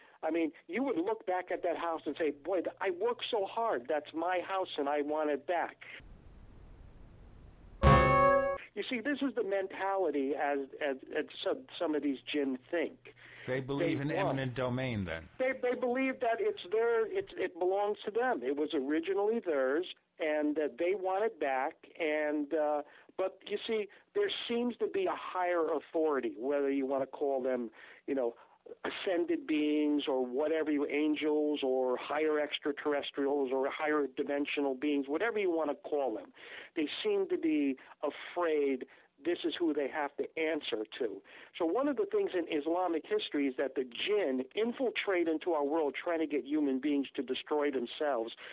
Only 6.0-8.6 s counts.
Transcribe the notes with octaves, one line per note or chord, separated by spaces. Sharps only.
C#2 C#3 C4 F#4 C#5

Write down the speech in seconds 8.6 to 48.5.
You see, this is the mentality as as, as some, some of these jinn think. They believe They in want- eminent domain, then. They they believe that it's their it it belongs to them. It was originally theirs, and that they want it back. And uh, but you see, there seems to be a higher authority, whether you want to call them, you know, ascended beings or whatever you angels or higher extraterrestrials or higher dimensional beings, whatever you want to call them. They seem to be afraid this is who they have to answer to. So one of the things in Islamic history is that the jinn infiltrate into our world trying to get human beings to destroy themselves